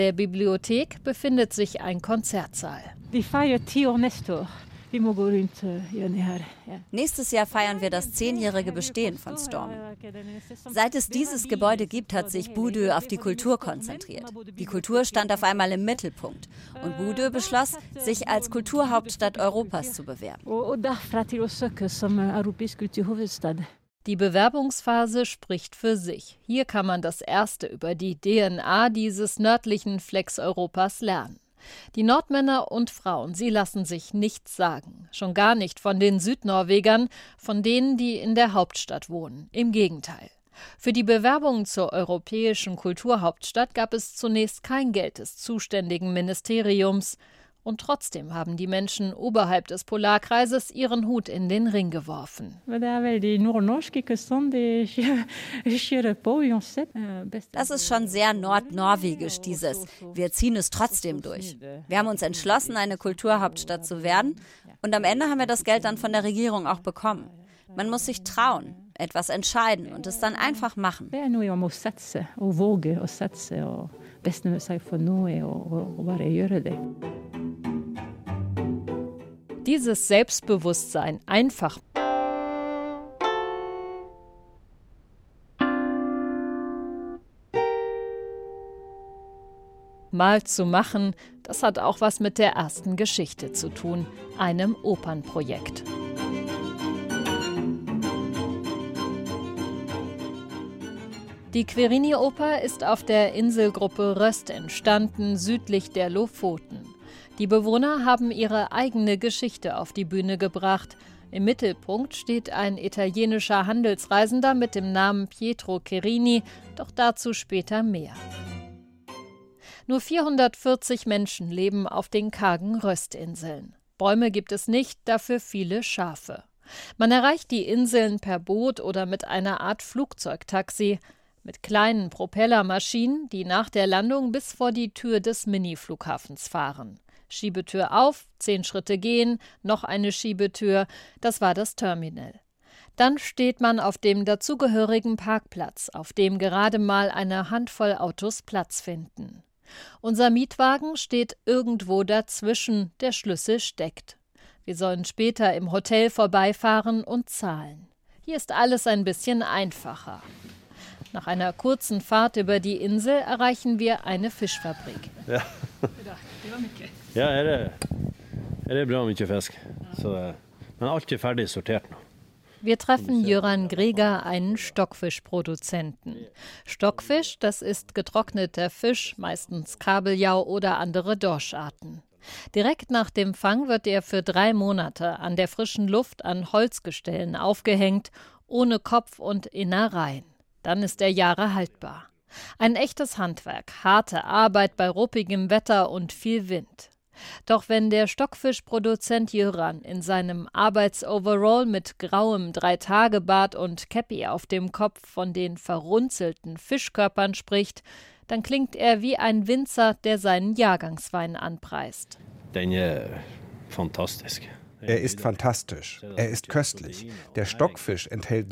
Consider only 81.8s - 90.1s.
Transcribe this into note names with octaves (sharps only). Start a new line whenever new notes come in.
C3 C4 D4
F3 F#4 A4
C4 D4 F4
G4 A#4 G5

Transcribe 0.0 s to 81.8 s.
der Bibliothek befindet sich ein Konzertsaal. Die Feier Tio Nestor. Nächstes Jahr feiern wir das zehnjährige Bestehen von Storm. Seit es dieses Gebäude gibt, hat sich Budö auf die Kultur konzentriert. Die Kultur stand auf einmal im Mittelpunkt und Budö beschloss, sich als Kulturhauptstadt Europas zu bewerben. Die Bewerbungsphase spricht für sich. Hier kann man das erste über die DNA dieses nördlichen Flecks Europas lernen. Die Nordmänner und Frauen, sie lassen sich nichts sagen, schon gar nicht von den Südnorwegern, von denen, die in der Hauptstadt wohnen. Im Gegenteil. Für die Bewerbung zur europäischen Kulturhauptstadt gab es zunächst kein Geld des zuständigen Ministeriums, und trotzdem haben die Menschen oberhalb des Polarkreises ihren Hut in den Ring geworfen. Das ist schon sehr nordnorwegisch, dieses Wir ziehen es trotzdem durch. Wir haben uns entschlossen, eine Kulturhauptstadt zu werden und am Ende haben wir das Geld dann von der Regierung auch bekommen. Man muss sich trauen, etwas entscheiden und es dann einfach machen. Dieses Selbstbewusstsein einfach